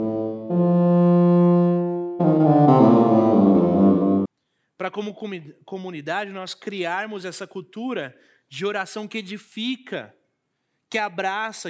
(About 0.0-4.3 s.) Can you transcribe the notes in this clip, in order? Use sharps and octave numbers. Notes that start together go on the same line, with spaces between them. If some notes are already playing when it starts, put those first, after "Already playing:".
Already playing: A2
F3
F3
D#3
D#3
D3
C3
A2
A#2
A2
G2
G2
F2
G2
F2
G2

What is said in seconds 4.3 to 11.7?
Para, como comunidade, nós criarmos essa cultura de oração que edifica, que abraça,